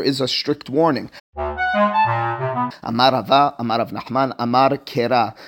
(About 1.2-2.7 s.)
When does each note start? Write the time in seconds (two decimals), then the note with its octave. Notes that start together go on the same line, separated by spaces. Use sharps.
1.36 D2
1.56 F#5
1.74 G#3
1.93 A5
2.06 A#2
2.39 C3
2.54 B3